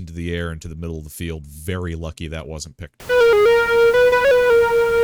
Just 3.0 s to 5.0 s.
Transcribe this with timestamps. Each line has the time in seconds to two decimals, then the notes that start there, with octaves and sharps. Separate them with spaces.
3.09 B4
3.21 A#4
3.33 G#4
3.46 A#4
3.94 B4
4.12 B4
4.25 C#5
4.31 B4
4.50 A#4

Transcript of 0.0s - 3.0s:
into the air into the middle of the field. Very lucky that wasn't picked